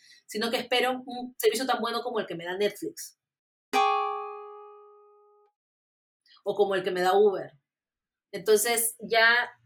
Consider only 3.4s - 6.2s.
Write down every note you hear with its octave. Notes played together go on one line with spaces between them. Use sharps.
G#4 G5 C#6 D6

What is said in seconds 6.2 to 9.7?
o como el que me da Uber. Entonces ya